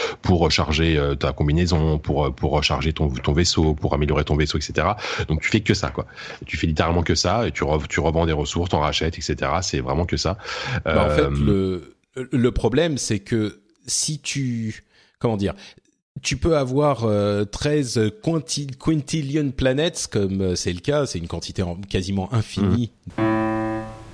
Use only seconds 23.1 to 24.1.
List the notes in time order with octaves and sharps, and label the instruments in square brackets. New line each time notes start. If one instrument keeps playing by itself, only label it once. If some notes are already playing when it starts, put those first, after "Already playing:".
[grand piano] A2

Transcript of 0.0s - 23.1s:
pour recharger ta combinaison, pour pour recharger ton ton vaisseau, pour améliorer ton vaisseau, etc. Donc tu fais que ça quoi. Tu fais littéralement que ça et tu, tu revends des ressources, t'en rachètes, etc. C'est vraiment que ça. Bah, en fait, euh, le, le problème, c'est que si tu, comment dire, tu peux avoir euh, 13 quintillion planètes, comme euh, c'est le cas, c'est une quantité quasiment infinie mmh.